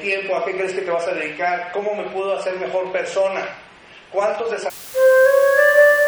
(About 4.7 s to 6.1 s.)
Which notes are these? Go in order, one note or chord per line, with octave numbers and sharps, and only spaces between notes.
C5
C#5
D5
D5